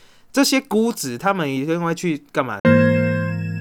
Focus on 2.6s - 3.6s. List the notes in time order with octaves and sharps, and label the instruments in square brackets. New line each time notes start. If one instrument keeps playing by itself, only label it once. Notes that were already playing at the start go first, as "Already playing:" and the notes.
[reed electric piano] G#2 E3 [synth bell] A#3 G#6 E7 [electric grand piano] C5